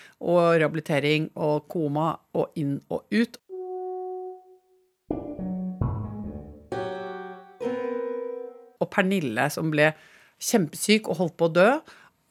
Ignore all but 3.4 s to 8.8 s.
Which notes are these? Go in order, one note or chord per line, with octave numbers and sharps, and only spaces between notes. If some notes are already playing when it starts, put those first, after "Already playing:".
F#4
D4
F#3
G#2
G#3
D2
F#3 F#4 G4
B3 C4 A#4 B4